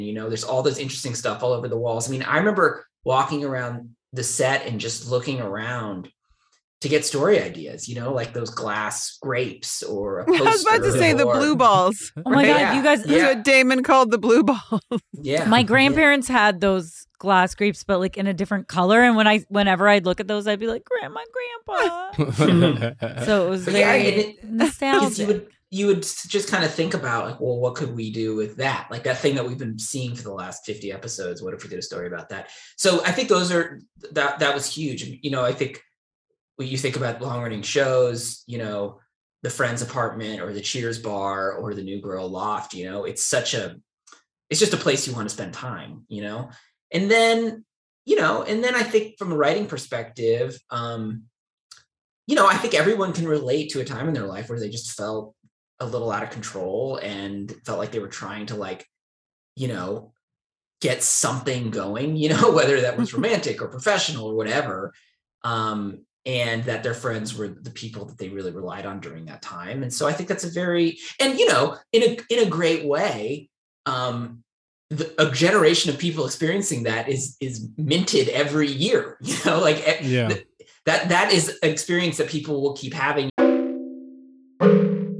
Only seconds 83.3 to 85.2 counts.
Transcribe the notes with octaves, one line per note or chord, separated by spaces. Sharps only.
C4 E4 F4 B4 C#5 D5
E3 F#3 G3 G#4 A#4 B4